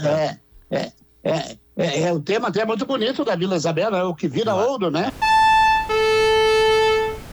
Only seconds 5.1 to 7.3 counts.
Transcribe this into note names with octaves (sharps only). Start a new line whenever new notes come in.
A5
A4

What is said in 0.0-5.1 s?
É, é, é, é, é, o tema até é muito bonito da Vila Isabel, é o que vira ouro, né?